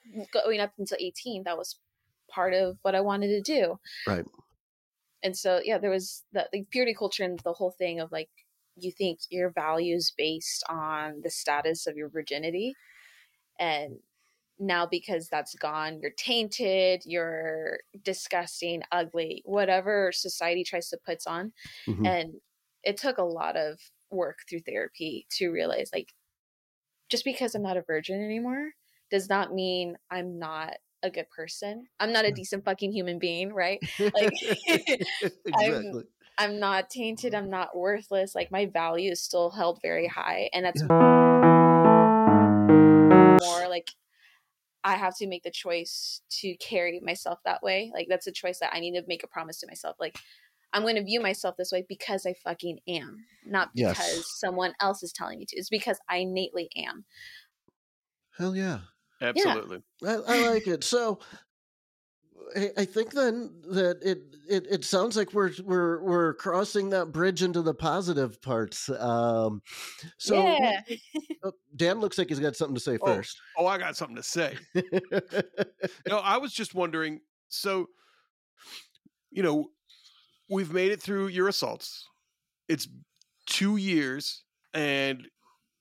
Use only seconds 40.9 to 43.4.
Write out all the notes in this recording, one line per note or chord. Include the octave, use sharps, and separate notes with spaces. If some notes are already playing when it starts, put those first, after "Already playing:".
Already playing: E3
B3
E3
A3
G#2
D#3
F#3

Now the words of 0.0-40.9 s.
going up until 18. That was part of what I wanted to do. Right. And so yeah, there was the, the purity culture and the whole thing of like you think your values based on the status of your virginity, and now because that's gone, you're tainted, you're disgusting, ugly, whatever society tries to put on. Mhm. And it took a lot of work through therapy to realize like just because I'm not a virgin anymore does not mean I'm not a good person. I'm not a hmm. decent fucking human being, right? Like exactly I'm not tainted, I'm not worthless. Like my value is still held very high and that's Yes.